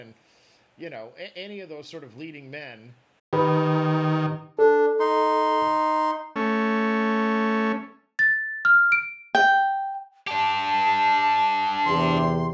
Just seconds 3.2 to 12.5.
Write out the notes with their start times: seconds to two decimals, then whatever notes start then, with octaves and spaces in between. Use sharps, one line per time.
3.33 D#3 G4 B4
4.59 D4 A4
5.00 D#4 C6
6.36 A3 C#4
8.19 A6
8.65 F6
8.92 D7
9.35 G5
10.27 D4 G4 A5
11.86 E2 C3 C6